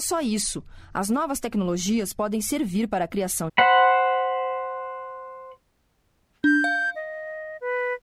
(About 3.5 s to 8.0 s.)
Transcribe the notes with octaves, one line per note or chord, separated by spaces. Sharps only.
C5 F#5 B5
D4 G6
F5
D#5
B4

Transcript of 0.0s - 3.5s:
só isso. As novas tecnologias podem servir para a criação